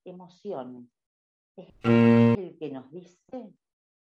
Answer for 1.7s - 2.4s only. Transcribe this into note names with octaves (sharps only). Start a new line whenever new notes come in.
A#2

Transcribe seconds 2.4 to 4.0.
el que nos dice